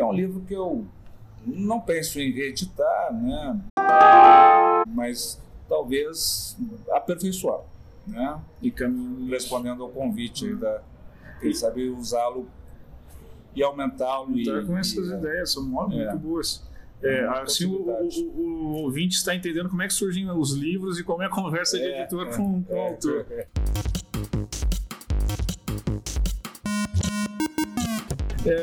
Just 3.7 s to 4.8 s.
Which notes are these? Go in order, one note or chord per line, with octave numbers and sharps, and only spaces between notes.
G4
D#5
G#4
F4
A4